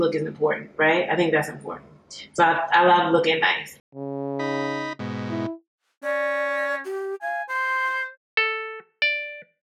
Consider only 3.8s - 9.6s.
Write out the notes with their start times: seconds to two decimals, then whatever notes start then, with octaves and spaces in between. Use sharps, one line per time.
3.95 C#3
4.39 D#4 B5
4.99 G#2 B2
5.29 E4
6.04 C#4 D5
6.85 G4
7.22 F5 G#5
7.49 C5 C6
8.37 A4
9.02 D5